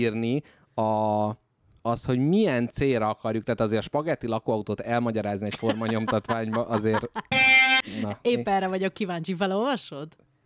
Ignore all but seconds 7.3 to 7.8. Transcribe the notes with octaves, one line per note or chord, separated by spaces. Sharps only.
C4